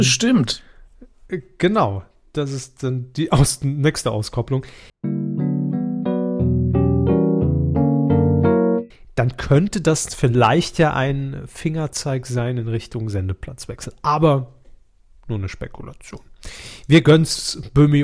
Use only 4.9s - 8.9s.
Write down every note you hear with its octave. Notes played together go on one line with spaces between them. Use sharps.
D3 G3 A#3 E4
D3 F#3 B3 D4
E3 G3 B3
F#3 B3 F#4 B4 D5
E2 B2 F#3
E2 B2 F#3 C#4 G4
E3 G3 C#4 F#4 A#4
E2 C#3 E3
D3 A#3 C#4
F#2 D3 A#3 D4 A#4
F#3 A#3 E4 A#4 C#5